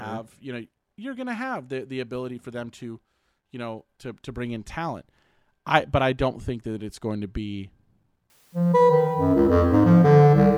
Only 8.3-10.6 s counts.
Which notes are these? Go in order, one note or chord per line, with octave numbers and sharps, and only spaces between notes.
F3
B4
D#3
F#2
C#2
F2
G#2
F3
D3
C2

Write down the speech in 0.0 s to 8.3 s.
have, you know, you're going to have the the ability for them to, you know, to to bring in talent. I but I don't think that it's going to be